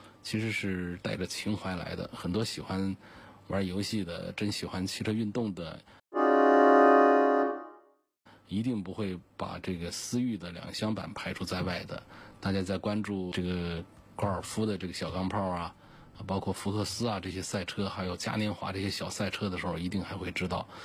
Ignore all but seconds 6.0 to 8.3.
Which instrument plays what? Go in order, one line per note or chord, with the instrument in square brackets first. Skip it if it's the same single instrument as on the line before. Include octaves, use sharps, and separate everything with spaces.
[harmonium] C#4 D#4 F4 F#4 G#4 D5